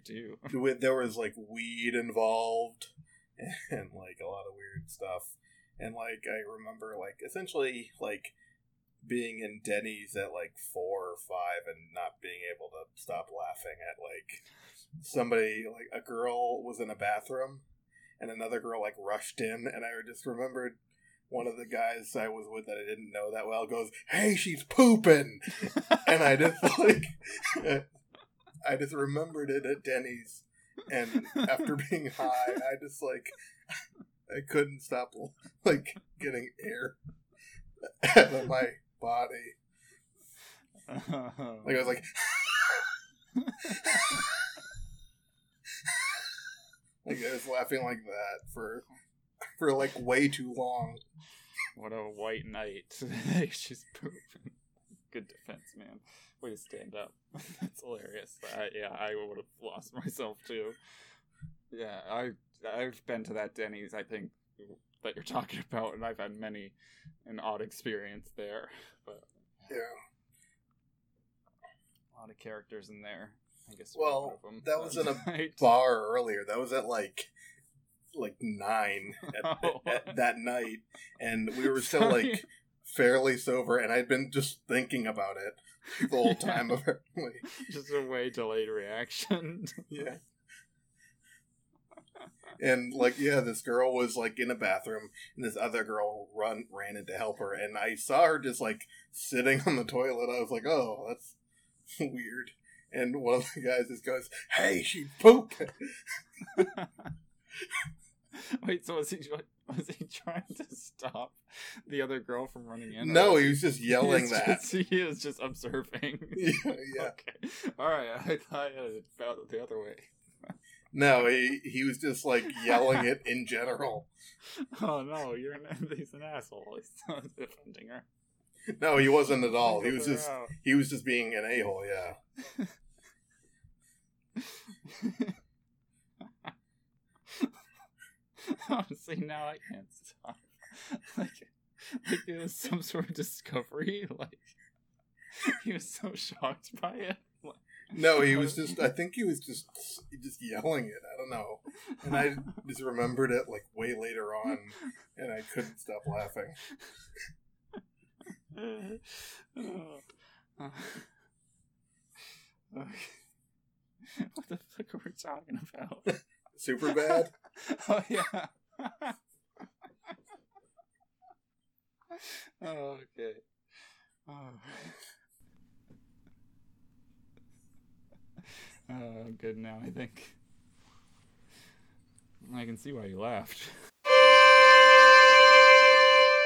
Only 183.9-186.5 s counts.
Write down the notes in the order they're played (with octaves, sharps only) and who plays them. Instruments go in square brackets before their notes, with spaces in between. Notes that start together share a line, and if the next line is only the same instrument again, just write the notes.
[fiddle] C5 D5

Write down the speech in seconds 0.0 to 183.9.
do? there was like weed involved and like a lot of weird stuff and like i remember like essentially like being in denny's at like four or five and not being able to stop laughing at like somebody like a girl was in a bathroom and another girl like rushed in. And i just remembered one of the guys i was with that i didn't know that well goes hey she's pooping. And I just like I just remembered it at Denny's, and after being high, I just like I couldn't stop like getting air out of my body. Like I was like. like I was laughing like that for for like way too long. what a white knight. She's pooping. Good defense, man. Way to stand up. That's hilarious. I, yeah, I would have lost myself too. Yeah, I I've been to that Denny's. I think that you're talking about, and I've had many an odd experience there. But Yeah. A lot of characters in there. I guess. Well, one of them. that was in a bar earlier. That was at like like nine at, Oh. at that night, and we were still like fairly sober, and I'd been just thinking about it the whole time. Apparently, just a way delayed reaction. yeah. And like, yeah, this girl was like in a bathroom, and this other girl run ran in to help her, and I saw her just like sitting on the toilet. I was like, oh, that's weird. And one of the guys just goes, "Hey, she pooped." Wait, so was he was he trying to stop the other girl from running in? No, he was just he yelling that. Just, he is just observing. yeah, yeah. Okay. All right. I thought it felt the other way. No, he he was just like yelling it in general. Oh no, you're an he's an asshole. He's not defending her. No, he wasn't at all. He was just out. he was just being an a hole. Yeah. Honestly, now I can't stop. like, like it was some sort of discovery. Like he was so shocked by it. No, he was just. I think he was just just yelling it. I don't know. And I just remembered it like way later on, and I couldn't stop laughing. Uh, okay. What the fuck are we talking about? Superbad. oh yeah. oh, okay. Oh. I'm oh, good now. I think. I can see why you laughed.